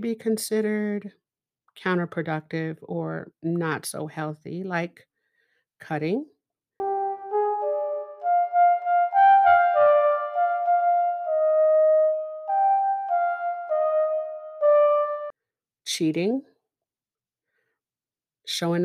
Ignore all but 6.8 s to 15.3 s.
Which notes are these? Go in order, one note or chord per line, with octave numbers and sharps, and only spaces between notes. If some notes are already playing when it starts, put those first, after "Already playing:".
Already playing: G4
G#4
D5
F5
F5
F5
G5
F5
D5
F5
F5
D#5
G5
F5
D#5
D5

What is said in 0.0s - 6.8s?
be considered counterproductive or not so healthy, like cutting,